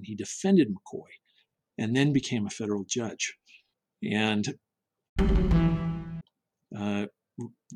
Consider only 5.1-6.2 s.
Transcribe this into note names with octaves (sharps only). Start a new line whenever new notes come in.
G3
G3
F#3
E3